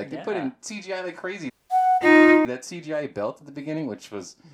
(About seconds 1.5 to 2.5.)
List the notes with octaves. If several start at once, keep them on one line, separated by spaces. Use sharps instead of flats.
F#5
D#4 F4